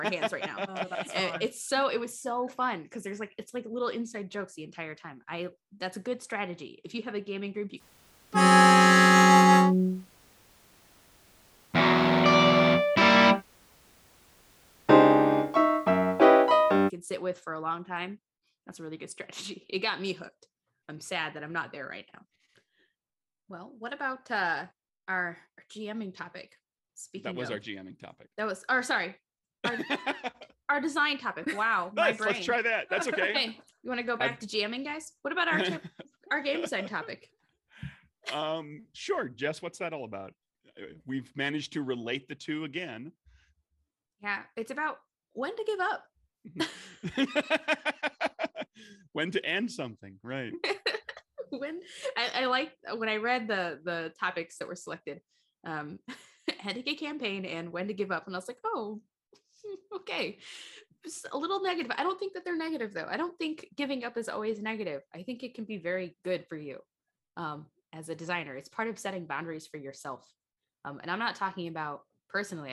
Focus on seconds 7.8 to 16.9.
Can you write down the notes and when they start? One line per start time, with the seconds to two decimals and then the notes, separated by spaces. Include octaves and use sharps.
8.35 F#3 C4 C#4 G#4
11.75 E2 F#3
12.26 D5
12.97 G3 A#3 E4
14.89 C#2 D4 D#4 G4 G#4 C5
15.54 D#4 E5 C#6
15.86 F#2 E5 E6
16.20 C#4 E4 G4 B4 D#5 G5
16.48 D#5 B5
16.70 G2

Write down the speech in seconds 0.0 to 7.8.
our hands right now. Oh, it's so it was so fun because there's like it's like little inside jokes the entire time. I that's a good strategy. If you have a gaming group you